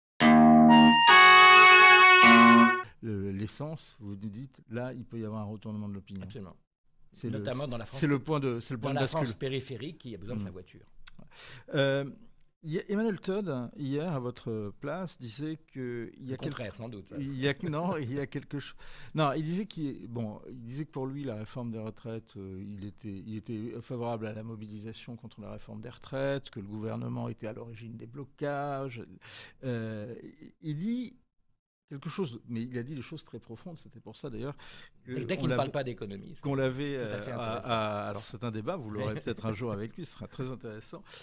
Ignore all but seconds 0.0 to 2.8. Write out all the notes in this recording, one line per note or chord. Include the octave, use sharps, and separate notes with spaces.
D#2
A#5
F#4 G#4
A#2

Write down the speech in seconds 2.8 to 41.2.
le- l'essence, vous nous dites, là, il peut y avoir un retournement de l'opinion. Absolument. Le- Notamment dans la France, C'est le point de, c'est le dans point de la bascule. France périphérique qui a besoin de sa Mm. voiture. Euh, Emmanuel Todd, hier, à votre place, disait qu'il y Le a quelque contraire, sans doute. Il y a non, il y a quelque chose. Non, il disait qu'il bon, il disait que pour lui la réforme des retraites, euh, il était, il était favorable à la mobilisation contre la réforme des retraites, que le gouvernement était à l'origine des blocages. Euh, il dit quelque chose, mais il a dit des choses très profondes. C'était pour ça d'ailleurs Dès, qu'il ne parle pas d'économie. qu'on l'avait. Euh, alors c'est un débat, vous l'aurez peut-être un jour avec lui, ce sera très intéressant.